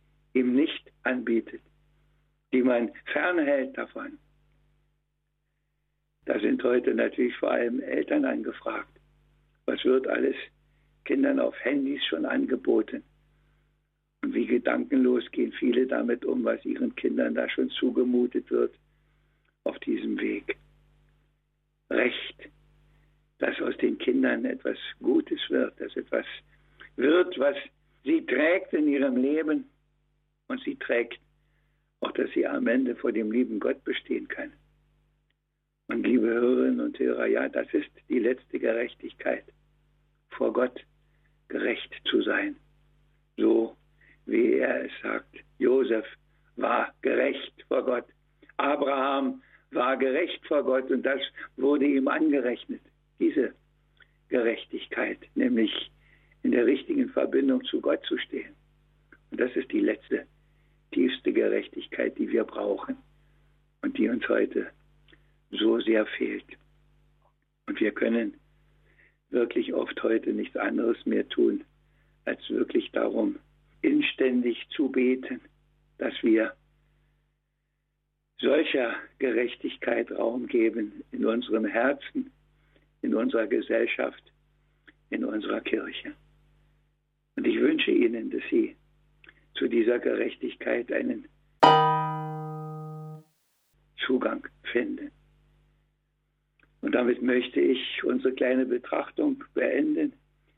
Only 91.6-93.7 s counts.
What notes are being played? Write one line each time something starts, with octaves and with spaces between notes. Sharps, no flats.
D#3 B5